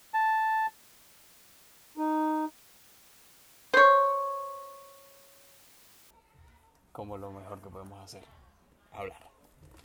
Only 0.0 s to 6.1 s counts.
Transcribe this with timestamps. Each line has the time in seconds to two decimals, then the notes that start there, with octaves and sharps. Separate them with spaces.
0.14 A5
1.97 D#4
3.74 C5 C#5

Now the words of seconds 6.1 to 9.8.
Como lo mejor que podemos hacer. Hablar.